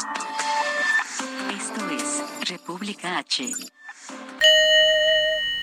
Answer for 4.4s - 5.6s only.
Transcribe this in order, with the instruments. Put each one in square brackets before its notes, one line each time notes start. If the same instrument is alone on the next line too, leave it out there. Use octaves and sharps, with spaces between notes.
[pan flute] D#5 [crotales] A#6 F#7